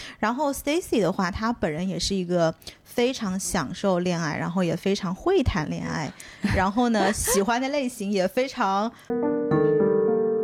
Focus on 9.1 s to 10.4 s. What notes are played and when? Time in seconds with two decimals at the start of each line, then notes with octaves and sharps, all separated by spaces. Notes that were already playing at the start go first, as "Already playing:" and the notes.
Already playing: B3 A#4
9.23 D4
9.51 D#3 A4
9.80 G3
10.08 A#3